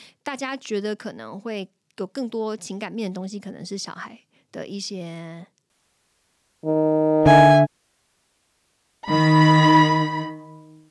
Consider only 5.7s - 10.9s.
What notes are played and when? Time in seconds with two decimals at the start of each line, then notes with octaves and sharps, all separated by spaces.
6.66 D#3
7.26 D3 E5 G#5
9.09 D#3 B5